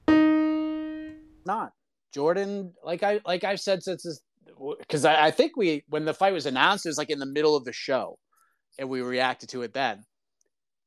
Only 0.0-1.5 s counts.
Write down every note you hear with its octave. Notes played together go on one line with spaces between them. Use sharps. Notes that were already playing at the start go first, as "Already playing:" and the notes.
D#4